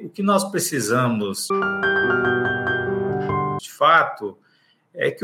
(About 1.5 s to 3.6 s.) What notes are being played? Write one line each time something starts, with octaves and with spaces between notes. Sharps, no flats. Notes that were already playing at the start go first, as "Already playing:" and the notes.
Already playing: G3 D6
G3 F6
G3 G6
G6
B2
F6
B2 G6
B2 G6
B2 G6
G3
D3
D3 C6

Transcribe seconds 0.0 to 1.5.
o que nós precisamos,